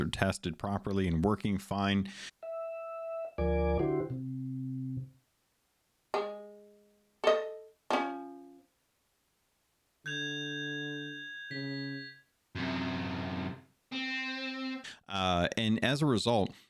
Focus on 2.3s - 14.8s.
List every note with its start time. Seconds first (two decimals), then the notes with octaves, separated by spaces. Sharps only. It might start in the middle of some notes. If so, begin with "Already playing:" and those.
2.43 E5
3.38 D2 F3 A#4 D5 G#5 D6
3.79 D3 E4 F#4 G4 C5
4.10 C3
6.14 G#3
7.24 A4 D#5
7.90 F3 C#4
10.06 D3 G6 G#6 F7
11.51 C#3 B6
12.55 F#2 C3
13.92 C4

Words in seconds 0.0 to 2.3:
are tested properly and working fine.